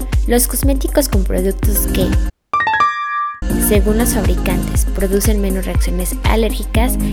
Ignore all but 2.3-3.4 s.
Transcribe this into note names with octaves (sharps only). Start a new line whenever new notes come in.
D6
A#6
A5
G#6
D6